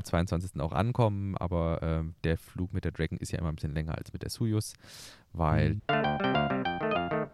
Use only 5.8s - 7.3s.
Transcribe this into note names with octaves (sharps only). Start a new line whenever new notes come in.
D3 A3 F5
D2 G5
C3 G3 G5
D2 F5
C3 G3
F2 G5
D#3 A3
D#5
F2 F5
D#3 A3